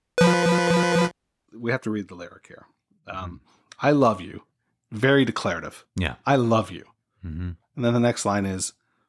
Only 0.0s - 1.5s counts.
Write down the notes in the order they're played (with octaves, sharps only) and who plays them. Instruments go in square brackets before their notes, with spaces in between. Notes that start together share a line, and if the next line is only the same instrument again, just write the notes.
[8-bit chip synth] F3 B4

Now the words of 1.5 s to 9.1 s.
We have to read the lyric here. Um, I love you. Very declarative. yeah. I love you. hmm And then the next line is,